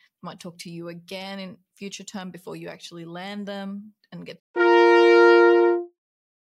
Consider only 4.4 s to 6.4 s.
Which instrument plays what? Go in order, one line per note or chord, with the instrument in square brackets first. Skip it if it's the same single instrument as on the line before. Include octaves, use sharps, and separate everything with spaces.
[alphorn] F4 [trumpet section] A#4